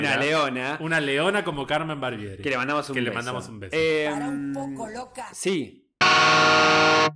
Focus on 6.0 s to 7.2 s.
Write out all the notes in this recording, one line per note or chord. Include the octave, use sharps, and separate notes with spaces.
D#3 F#4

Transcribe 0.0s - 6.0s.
una leona, Una leona como Carmen Barbieri. que le mandamos un Que beso. le mandamos un beso. Eh, Para un poco loca. Sí,